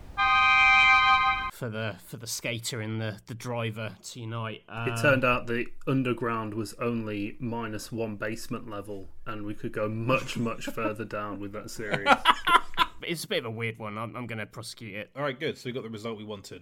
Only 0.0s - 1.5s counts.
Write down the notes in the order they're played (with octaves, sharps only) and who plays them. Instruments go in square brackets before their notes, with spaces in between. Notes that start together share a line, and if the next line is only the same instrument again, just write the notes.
[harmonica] G5 C6 D#6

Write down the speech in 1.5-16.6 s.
for the for the skater and the the driver to unite. Uh, It turned out the underground was only minus one basement level, and we could go much, much further down with that series. It's a bit of a weird one. I'm, I'm going to prosecute it. All right, good. So we got the result we wanted.